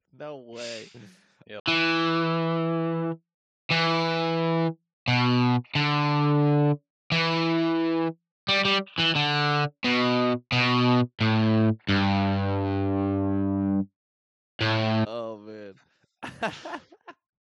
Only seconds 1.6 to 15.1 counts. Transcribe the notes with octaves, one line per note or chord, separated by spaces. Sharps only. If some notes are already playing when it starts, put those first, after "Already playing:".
E3
E3
B2
D3
E3
G3
G3
E3
D3
B2
B2
A2
G2
A2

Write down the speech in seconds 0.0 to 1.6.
No way. Yep.